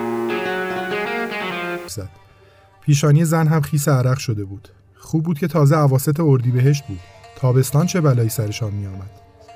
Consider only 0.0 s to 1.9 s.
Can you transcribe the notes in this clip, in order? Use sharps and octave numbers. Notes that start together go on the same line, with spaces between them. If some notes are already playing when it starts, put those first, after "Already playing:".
Already playing: A#2 F#4 G#4
F#3 G#4
F#4
F4
F#4
G#3 G#4
A#3
G#3
F#3
F3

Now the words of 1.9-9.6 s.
زد. پیشانی زن هم خیس عرق شده بود. خوب بود که تازه اواسط اردیبهشت بود. تابستان چه بلایی سرشان می آمد.